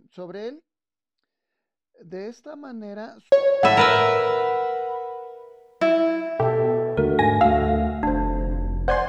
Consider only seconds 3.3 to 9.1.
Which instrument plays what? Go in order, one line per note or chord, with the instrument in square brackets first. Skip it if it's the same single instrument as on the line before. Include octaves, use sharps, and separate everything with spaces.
[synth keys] C#5
[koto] A2 E5 [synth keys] F#5 B5
[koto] A#4 B4 E5
[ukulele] E4
[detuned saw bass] B2 [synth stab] G4 [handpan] A4 E5
[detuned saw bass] D#2 [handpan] D3 A3 F#4 [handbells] A#4
[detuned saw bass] G#2 [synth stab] G#5 A#6
[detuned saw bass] D2 [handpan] A3 F#4 [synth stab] F5 [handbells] E6
[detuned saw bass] F1 [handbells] D4 C5
[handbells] C5 D5 G#6 [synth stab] F#5 G#5 C6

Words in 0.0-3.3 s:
sobre él. De esta manera